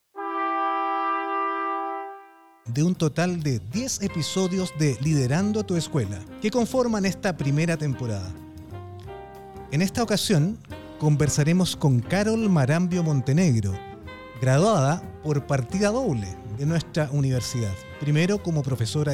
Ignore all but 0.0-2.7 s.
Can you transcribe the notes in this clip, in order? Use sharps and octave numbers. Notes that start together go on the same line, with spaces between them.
E4 G4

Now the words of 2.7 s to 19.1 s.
de un total de 10 episodios de Liderando tu Escuela, que conforman esta primera temporada. En esta ocasión conversaremos con Carol Marambio Montenegro, graduada por partida doble de nuestra universidad. Primero como profesora